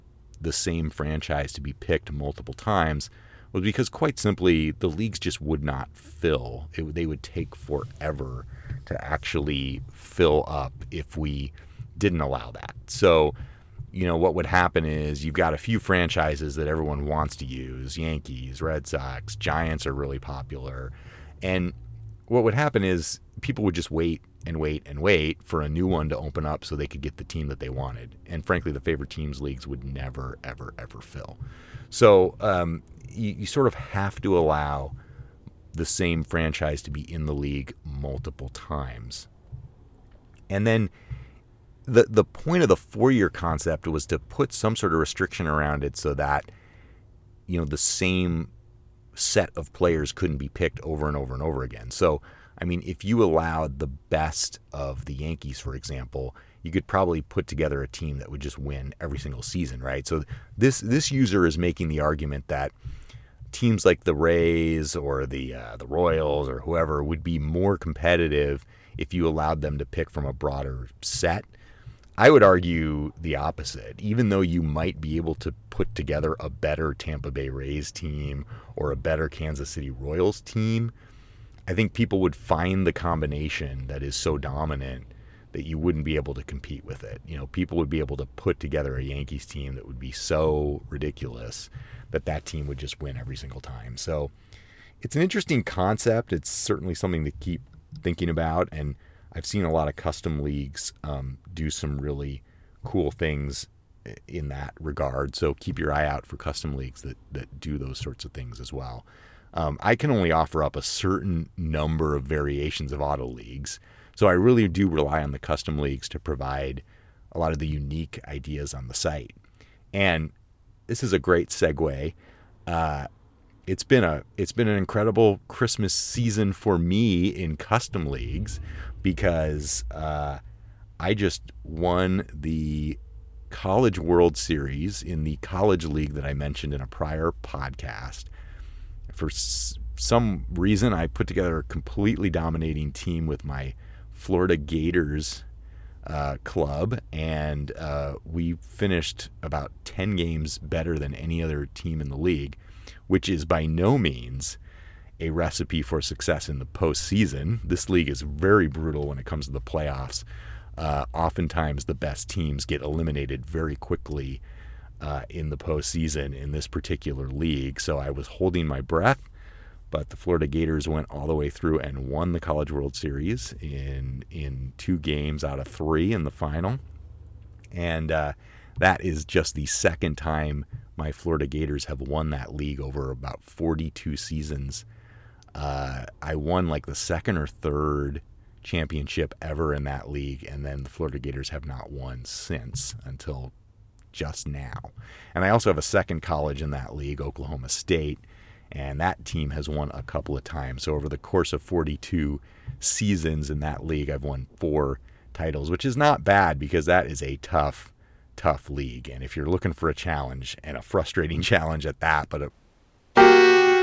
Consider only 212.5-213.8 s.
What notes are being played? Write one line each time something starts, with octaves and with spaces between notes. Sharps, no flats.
A#3 F#4 G4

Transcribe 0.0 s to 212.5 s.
the same franchise to be picked multiple times was because, quite simply, the leagues just would not fill. It, they would take forever to actually fill up if we didn't allow that. So, you know, what would happen is you've got a few franchises that everyone wants to use Yankees, Red Sox, Giants are really popular. And what would happen is people would just wait and wait and wait for a new one to open up so they could get the team that they wanted. And frankly, the favorite teams leagues would never, ever, ever fill. So um, you, you sort of have to allow the same franchise to be in the league multiple times. And then the the point of the four year concept was to put some sort of restriction around it so that you know the same set of players couldn't be picked over and over and over again. So I mean, if you allowed the best of the Yankees, for example, you could probably put together a team that would just win every single season, right? So this this user is making the argument that teams like the Rays or the uh, the Royals or whoever would be more competitive if you allowed them to pick from a broader set. I would argue the opposite. Even though you might be able to put together a better Tampa Bay Rays team or a better Kansas City Royals team, I think people would find the combination that is so dominant that you wouldn't be able to compete with it. You know, people would be able to put together a Yankees team that would be so ridiculous that that team would just win every single time. So it's an interesting concept. It's certainly something to keep thinking about. And I've seen a lot of custom leagues um, do some really cool things in that regard. So keep your eye out for custom leagues that, that do those sorts of things as well. Um, I can only offer up a certain number of variations of auto leagues. So I really do rely on the custom leagues to provide a lot of the unique ideas on the site. And this is a great segue. Uh, it's been a it's been an incredible Christmas season for me in custom leagues because uh, I just won the College World Series in the college league that I mentioned in a prior podcast. For s- some reason, I put together a completely dominating team with my Florida Gators uh, club, and uh, we finished about 10 games better than any other team in the league, which is by no means a recipe for success in the postseason. This league is very brutal when it comes to the playoffs. Uh, oftentimes, the best teams get eliminated very quickly uh, in the postseason in this particular league. So I was holding my breath, but the Florida Gators went all the way through and won the College World Series in in two games out of three in the final, and uh, that is just the second time my Florida Gators have won that league over about 42 seasons. Uh, I won like the second or third championship ever in that league, and then the Florida Gators have not won since until just now. And I also have a second college in that league, Oklahoma State, and that team has won a couple of times. So over the course of 42 seasons in that league, I've won four titles, which is not bad because that is a tough, tough league. And if you're looking for a challenge and a frustrating challenge at that, but a,